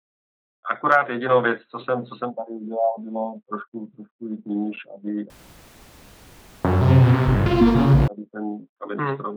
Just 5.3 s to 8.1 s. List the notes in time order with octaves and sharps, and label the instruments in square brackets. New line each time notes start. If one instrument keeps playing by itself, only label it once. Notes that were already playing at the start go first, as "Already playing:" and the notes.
[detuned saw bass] F#2
C3
B2
C3
G1
F4
A#3
C#3
A#1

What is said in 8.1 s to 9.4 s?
aby ten kamenný Hmm.